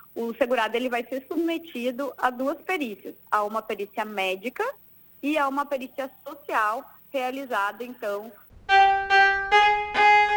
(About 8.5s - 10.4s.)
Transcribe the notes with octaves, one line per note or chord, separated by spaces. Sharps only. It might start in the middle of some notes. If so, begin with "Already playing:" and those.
G4
G4
G#4
G#4